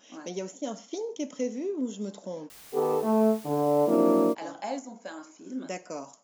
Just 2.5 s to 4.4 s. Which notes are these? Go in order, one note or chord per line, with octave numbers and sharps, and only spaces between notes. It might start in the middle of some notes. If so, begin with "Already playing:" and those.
D#3 B3 G4 A4
A3
D3
F3 F#3 A#3 C4 D4 E4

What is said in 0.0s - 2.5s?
Ouais. Mais il y a aussi un film qui est prévu ou je me trompe?